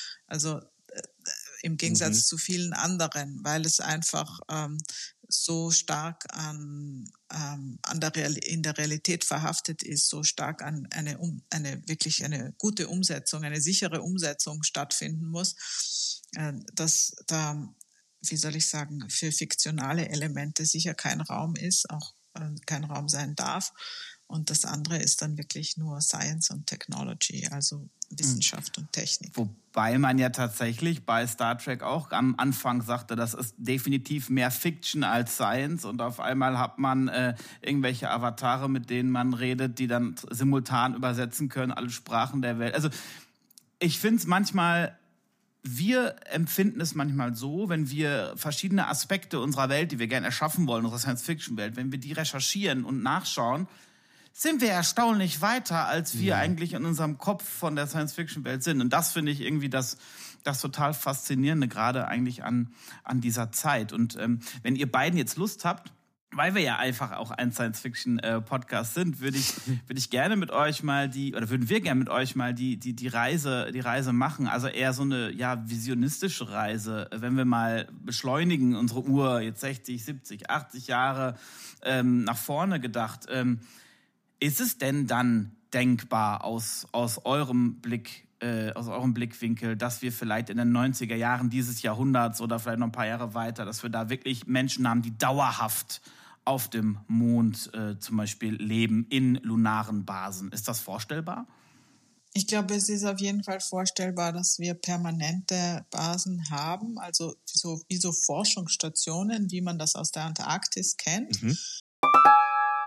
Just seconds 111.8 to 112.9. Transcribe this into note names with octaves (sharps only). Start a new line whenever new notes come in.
D6
E6
G#5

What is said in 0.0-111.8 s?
Also äh, im Gegensatz mhm. zu vielen anderen, weil es einfach ähm, so stark an, ähm, an der Real in der Realität verhaftet ist, so stark an eine, um, eine wirklich eine gute Umsetzung, eine sichere Umsetzung stattfinden muss, äh, dass da, wie soll ich sagen, für fiktionale Elemente sicher kein Raum ist, auch äh, kein Raum sein darf. Und das andere ist dann wirklich nur Science und Technology, also Wissenschaft und Technik. Wobei man ja tatsächlich bei Star Trek auch am Anfang sagte, das ist definitiv mehr Fiction als Science und auf einmal hat man äh, irgendwelche Avatare, mit denen man redet, die dann simultan übersetzen können, alle Sprachen der Welt. Also ich finde es manchmal wir empfinden es manchmal so, wenn wir verschiedene Aspekte unserer Welt, die wir gerne erschaffen wollen, unserer Science-Fiction-Welt, wenn wir die recherchieren und nachschauen, sind wir erstaunlich weiter, als wir ja. eigentlich in unserem Kopf von der Science-Fiction-Welt sind. Und das finde ich irgendwie das, das total Faszinierende, gerade eigentlich an, an dieser Zeit. Und ähm, wenn ihr beiden jetzt Lust habt, weil wir ja einfach auch ein Science-Fiction-Podcast sind, würde ich, würde ich gerne mit euch mal die, oder würden wir gerne mit euch mal die, die, die Reise, die Reise machen. Also eher so eine, ja, visionistische Reise. Wenn wir mal beschleunigen, unsere Uhr jetzt 60, 70, 80 Jahre ähm, nach vorne gedacht. Ähm, ist es denn dann denkbar aus, aus eurem Blick, äh, aus eurem Blickwinkel, dass wir vielleicht in den 90er Jahren dieses Jahrhunderts oder vielleicht noch ein paar Jahre weiter, dass wir da wirklich Menschen haben, die dauerhaft auf dem Mond äh, zum Beispiel leben, in lunaren Basen. Ist das vorstellbar? Ich glaube, es ist auf jeden Fall vorstellbar, dass wir permanente Basen haben, also so, wie so Forschungsstationen, wie man das aus der Antarktis kennt. Mhm